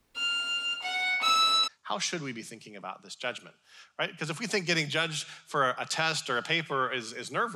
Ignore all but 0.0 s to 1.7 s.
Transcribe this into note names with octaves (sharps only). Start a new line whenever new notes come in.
F6
F#5
E6